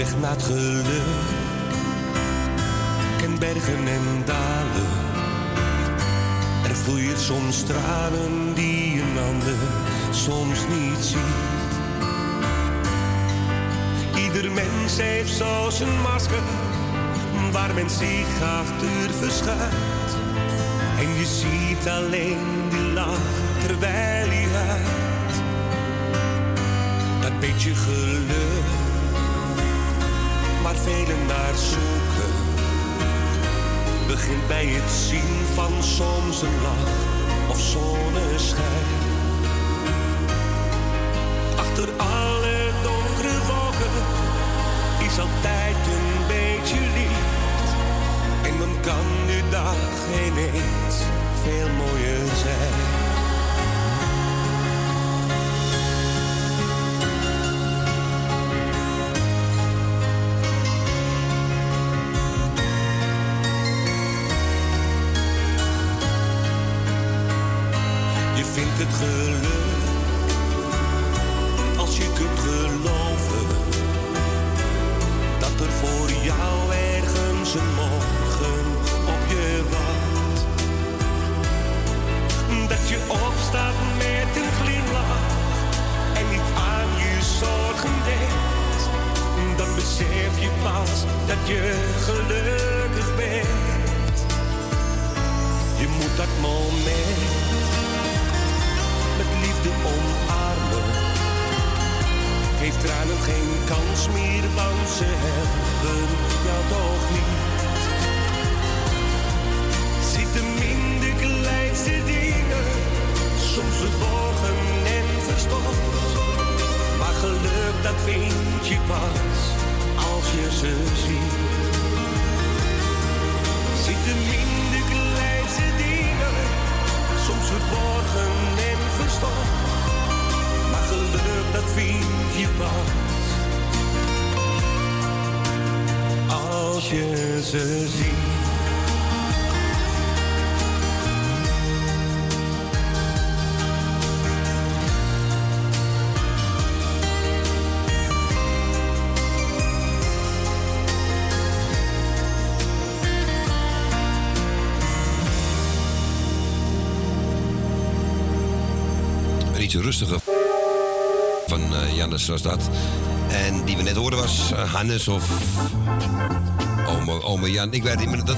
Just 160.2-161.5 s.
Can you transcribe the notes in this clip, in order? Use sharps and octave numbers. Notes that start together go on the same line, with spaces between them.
G4 G#4 D5 D#5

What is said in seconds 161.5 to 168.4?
van eh Jannes was dat. En die we net hoorden was eh, Hannes of... Ome, ome Jan. Ik weet niet meer, dat